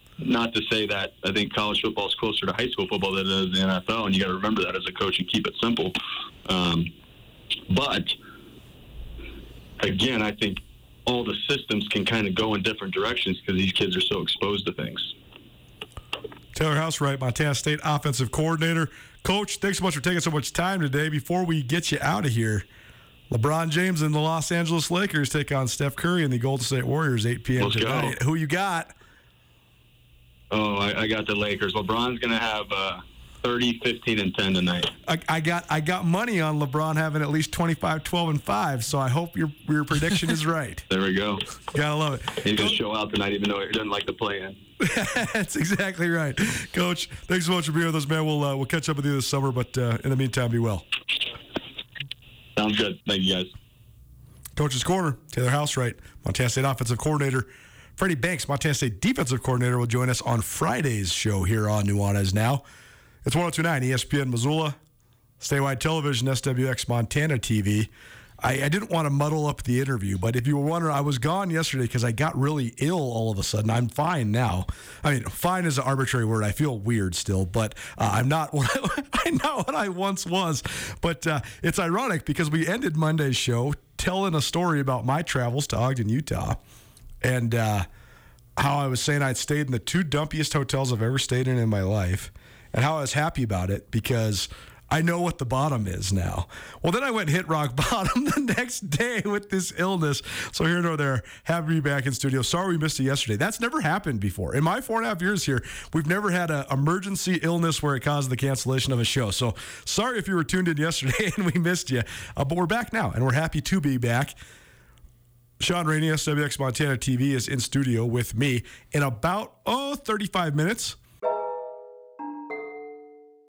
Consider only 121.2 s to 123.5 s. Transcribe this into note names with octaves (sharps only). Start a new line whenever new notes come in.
G#4 B4 D#5 E5 G#5 A#5
D4 A#5
A4 F#5